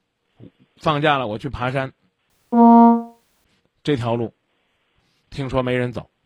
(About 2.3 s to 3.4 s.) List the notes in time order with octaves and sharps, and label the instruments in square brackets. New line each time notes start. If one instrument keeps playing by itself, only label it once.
[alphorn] A#3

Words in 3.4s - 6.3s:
这条路，听说没人走，